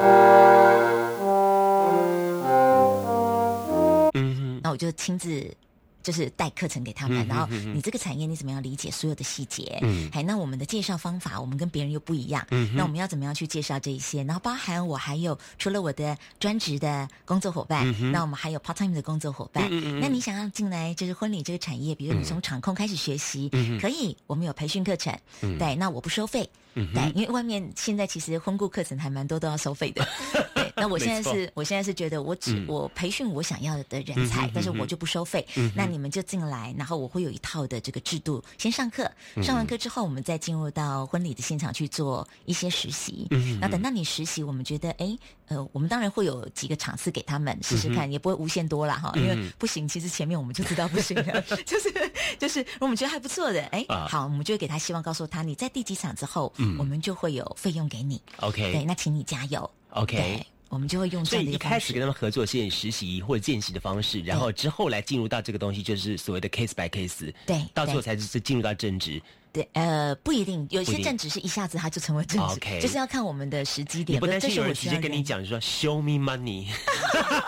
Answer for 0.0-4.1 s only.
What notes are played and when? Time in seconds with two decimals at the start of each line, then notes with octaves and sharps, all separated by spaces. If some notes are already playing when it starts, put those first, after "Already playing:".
Already playing: A#2 G3
1.17 G3
1.80 F3
2.41 C3 C4
2.72 G2
3.03 A#3
3.65 F2 D#4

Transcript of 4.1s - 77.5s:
嗯哼，那我就亲自。就是带课程给他们，然后你这个产业你怎么样理解所有的细节？嗯，还那我们的介绍方法，我们跟别人又不一样。嗯，那我们要怎么样去介绍这一些？然后包含我还有除了我的专职的工作伙伴，那我们还有 part time 的工作伙伴。嗯嗯，那你想要进来就是婚礼这个产业，比如你从场控开始学习，可以，我们有培训课程。嗯，对，那我不收费。嗯，对，因为外面现在其实婚顾课程还蛮多都要收费的。那我现在是，我现在是觉得，我只我培训我想要的人才，但是我就不收费。那你们就进来，然后我会有一套的这个制度，先上课，上完课之后，我们再进入到婚礼的现场去做一些实习。那等到你实习，我们觉得，哎，呃，我们当然会有几个场次给他们试试看，也不会无限多了哈，因为不行，其实前面我们就知道不行了， 就是就是，我们觉得还不错的，哎，好，我们就会给他希望，告诉他你在第几场之后，我们就会有费用给你。OK，对，那请你加油。OK。我们就会用这样的一开始跟他们合作，先实习或者见习的方式，然后之后来进入到这个东西，就是所谓的 case by case，对，到最后才是进入到正职。对，呃，不一定，有些正职是一下子他就成为正职 OK 就是要看我们的时机点。不担心有这是我人直接跟你讲说 “show me money”？